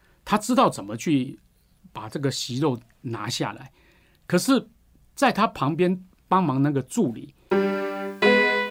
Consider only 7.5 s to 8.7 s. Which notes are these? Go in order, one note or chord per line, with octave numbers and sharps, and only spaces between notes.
G3 D4
G#3 B3 B4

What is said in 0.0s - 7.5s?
他知道怎么去把这个息肉拿下来。可是，在他旁边帮忙那个助理